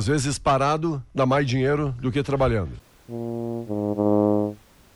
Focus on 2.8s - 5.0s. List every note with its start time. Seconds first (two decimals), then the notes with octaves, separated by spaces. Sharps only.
3.09 A#2
3.67 G#2
3.96 G#2